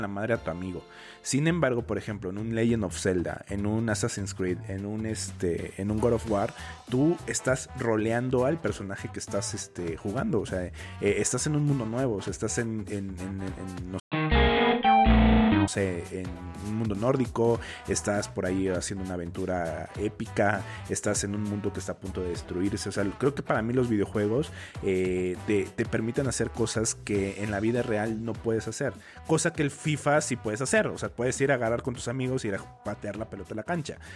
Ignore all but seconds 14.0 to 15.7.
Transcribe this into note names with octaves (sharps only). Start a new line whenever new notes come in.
D#3
C2 A#3 G#4
B3
A3 G5
A#1 A3 B3
G2 D#4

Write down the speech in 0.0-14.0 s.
en la madre a tu amigo. Sin embargo, por ejemplo, en un Legend of Zelda, en un Assassin's Creed, en un este, en un God of War, tú estás roleando al personaje que estás este, jugando. O sea, eh, estás en un mundo nuevo, o sea, estás en, en- en- no